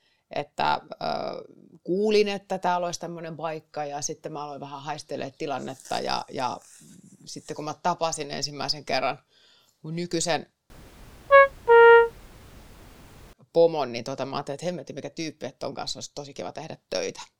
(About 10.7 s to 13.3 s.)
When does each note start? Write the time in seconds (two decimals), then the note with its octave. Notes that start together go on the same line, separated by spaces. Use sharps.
11.32 C#5
11.69 A#4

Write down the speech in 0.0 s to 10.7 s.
Että ää, kuulin, että täällä olisi tämmöinen paikka ja sitten mä aloin vähän haistelemaan tilannetta ja, ja sitten kun mä tapasin ensimmäisen kerran mun nykyisen